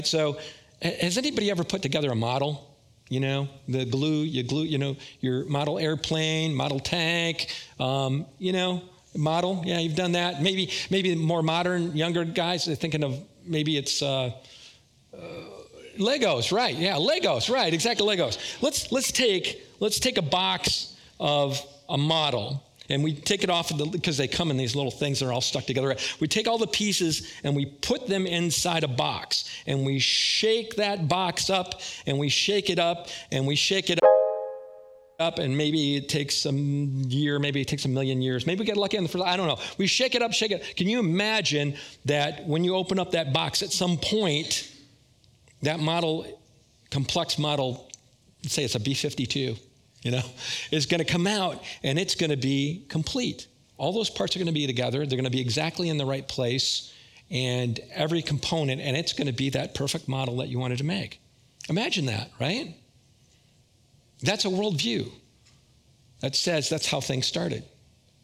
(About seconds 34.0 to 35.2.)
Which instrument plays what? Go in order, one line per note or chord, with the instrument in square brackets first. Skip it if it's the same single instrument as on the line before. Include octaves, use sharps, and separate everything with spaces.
[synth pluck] A4 C5 D#5 G#5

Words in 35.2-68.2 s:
up. And maybe it takes a year maybe it takes a million years. Maybe we get lucky on the first i don't know. We shake it up shake it. Can you imagine that when you open up that box at some point that model complex model say it's a b-52 you know, is going to come out and it's going to be complete. All those parts are going to be together, they're going to be exactly in the right place, and every component, and it's going to be that perfect model that you wanted to make. Imagine that, right? That's a worldview that says that's how things started.